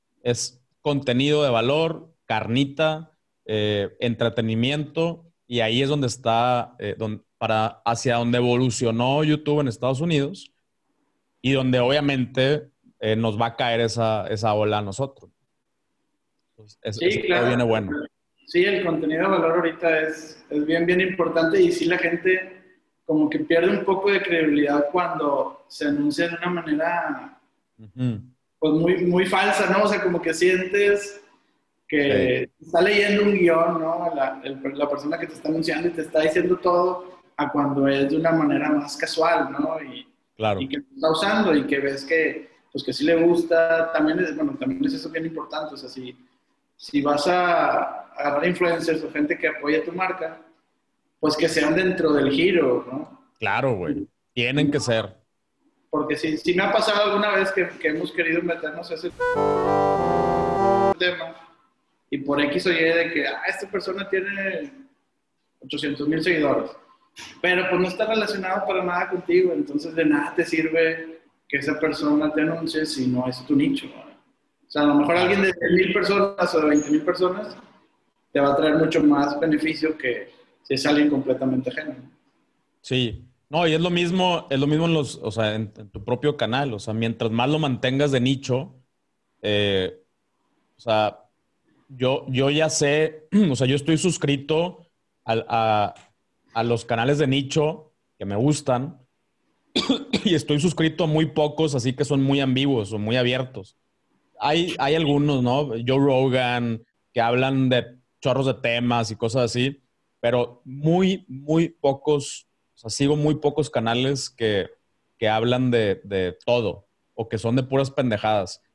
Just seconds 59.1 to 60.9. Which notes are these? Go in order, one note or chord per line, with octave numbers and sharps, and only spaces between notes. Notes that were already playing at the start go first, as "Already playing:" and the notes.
B4
G2 D3 G3 A4
F#4
G4
E2 C#3 F3
A#2 G3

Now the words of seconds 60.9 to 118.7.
tema y por X o Y de que, ah, esta persona tiene 800 mil seguidores, pero pues no está relacionado para nada contigo, entonces de nada te sirve que esa persona te anuncie si no es tu nicho. O sea, a lo mejor alguien de mil personas o de 20 mil personas te va a traer mucho más beneficio que si es alguien completamente ajeno. Sí, no, y es lo mismo, es lo mismo en los, o sea, en, tu propio canal. O sea, mientras más lo mantengas de nicho, eh, o sea, yo, yo ya sé, o sea, yo estoy suscrito a, a, los canales de nicho que me gustan y estoy suscrito a muy pocos, así que son muy ambiguos o muy abiertos. Hay, hay algunos, ¿no? Joe Rogan, que hablan de chorros de temas y cosas así, pero muy, muy pocos, o sea, sigo muy pocos canales que, que hablan de, de, todo o que son de puras pendejadas.